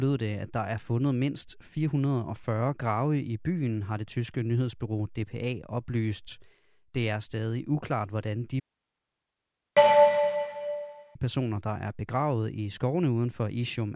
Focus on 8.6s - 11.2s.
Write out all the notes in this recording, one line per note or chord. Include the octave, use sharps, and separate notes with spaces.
D5 A5